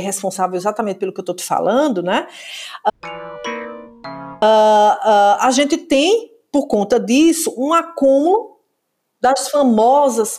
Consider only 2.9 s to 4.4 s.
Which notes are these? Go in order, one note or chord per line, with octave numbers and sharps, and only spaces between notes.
E3 F3 B4 D5 G#5 C#7 F7
A#3 C4 D#4 E4 A#4 B5 C#6
C#3 F3 C#4 E5 G#5 C6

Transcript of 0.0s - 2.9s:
responsável exatamente pelo que eu estou te falando, né? Uh,